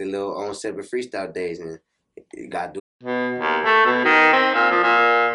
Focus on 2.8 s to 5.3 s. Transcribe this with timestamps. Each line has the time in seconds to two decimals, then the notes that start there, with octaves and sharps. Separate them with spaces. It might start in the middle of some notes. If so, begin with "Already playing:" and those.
3.03 B2
3.38 D#2
3.65 A3
3.86 B2
4.05 D#3
4.33 C4
4.54 A#2
4.71 F3
4.83 A#2